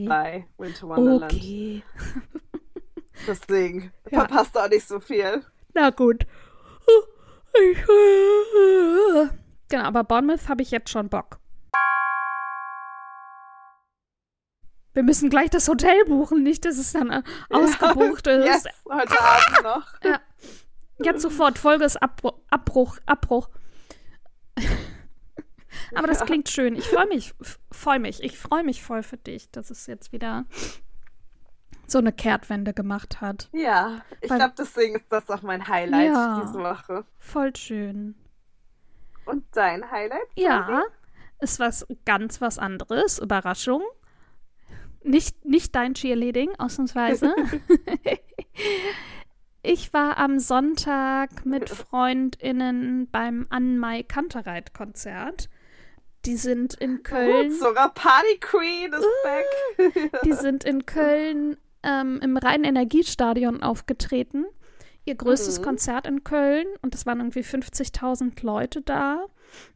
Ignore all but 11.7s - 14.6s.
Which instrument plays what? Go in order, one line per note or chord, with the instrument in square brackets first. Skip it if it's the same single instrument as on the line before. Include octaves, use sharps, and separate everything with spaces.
[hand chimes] G5 C6 C#6 F6 G#6 D7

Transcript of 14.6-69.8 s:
Wir müssen gleich das Hotel buchen, nicht, dass es dann äh, ausgebucht ist. Yes, heute Abend noch. Ja. Jetzt sofort, Folge ist Abbruch, Abbruch, Abbruch. Aber das Ja. klingt schön. Ich freue mich, freue mich. Ich freue mich voll für dich, dass es jetzt wieder so eine Kehrtwende gemacht hat. Ja, ich glaube, deswegen ist das auch mein Highlight Ja. diese Woche. Voll schön. Und dein Highlight? Ja, ist was ganz was anderes. Überraschung. Nicht, nicht dein Cheerleading, ausnahmsweise. ich war am Sonntag mit FreundInnen beim Anmai Kantereit-Konzert. Die sind in Köln. Gut, sogar Party Queen ist back. Die sind in Köln ähm, im Rhein-Energiestadion aufgetreten. Ihr größtes Mhm. Konzert in Köln und es waren irgendwie 50.000 Leute da.